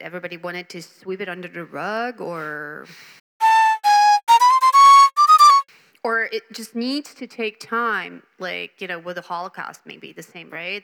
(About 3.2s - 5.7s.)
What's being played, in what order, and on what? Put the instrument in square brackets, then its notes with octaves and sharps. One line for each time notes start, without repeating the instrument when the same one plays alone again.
[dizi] A5
G#5
A#5
B5
C6
C6
C#6
D6
D#6
D6
C#6